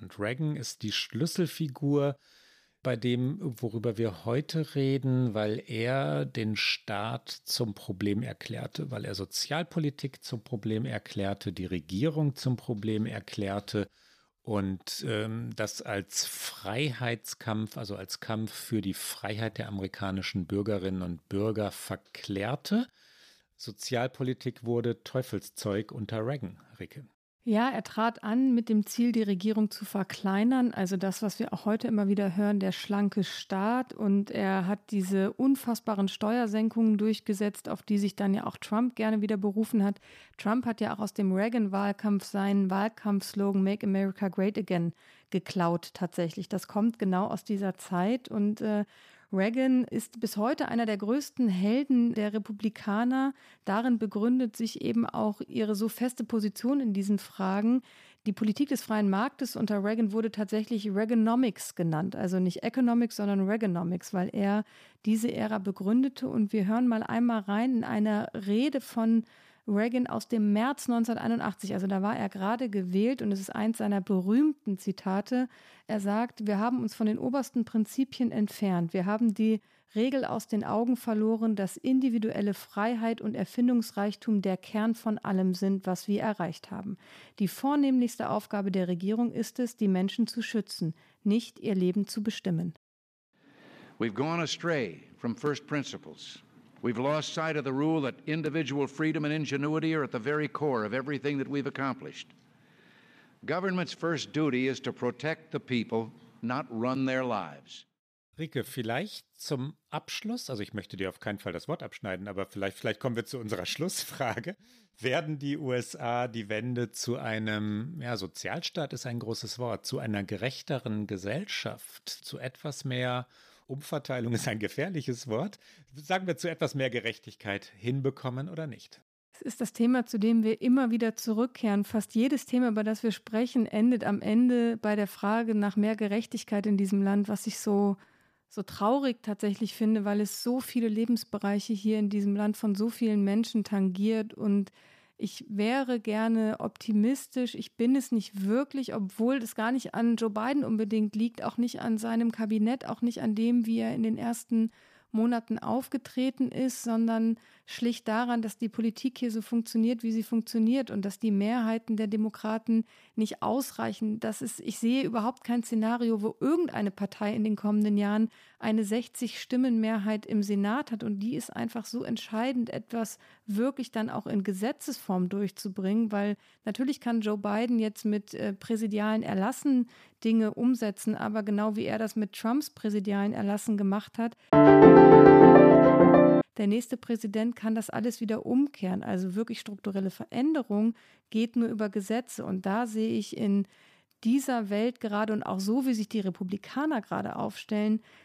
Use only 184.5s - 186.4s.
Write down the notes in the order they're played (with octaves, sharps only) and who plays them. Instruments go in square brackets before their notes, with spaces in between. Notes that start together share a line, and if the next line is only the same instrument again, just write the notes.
[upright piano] D3 [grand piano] E5
[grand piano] G4
[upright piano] F3 C4 [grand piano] A4
[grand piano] G4
[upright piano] D3 [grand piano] A4
[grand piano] G4
[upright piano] F3 C4 [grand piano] A4
[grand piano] D5
[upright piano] D3 [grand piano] E5
[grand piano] C5
[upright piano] F3 C4 [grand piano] C5
[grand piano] D5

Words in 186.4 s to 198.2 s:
der nächste Präsident kann das alles wieder umkehren. Also wirklich strukturelle Veränderung geht nur über Gesetze und da sehe ich in dieser Welt gerade und auch so, wie sich die Republikaner gerade aufstellen,